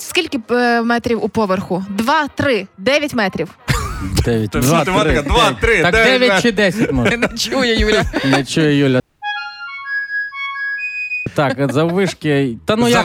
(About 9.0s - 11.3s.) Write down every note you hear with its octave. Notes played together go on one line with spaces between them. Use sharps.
G#5
F6
C#6
G#6
G#6
C#6
G#6
D#7